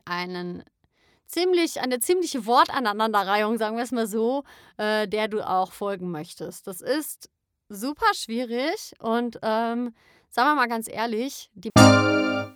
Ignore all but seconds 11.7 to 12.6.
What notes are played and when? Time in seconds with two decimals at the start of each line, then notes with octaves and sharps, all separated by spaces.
11.76 G#2 C4 D#4 D5 D6 F6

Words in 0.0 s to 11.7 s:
einen ziemlich, eine ziemliche Wortaneinanderreihung, sagen wir es mal so, äh, der du auch folgen möchtest. Das ist super schwierig und ähm, sagen wir mal ganz ehrlich, die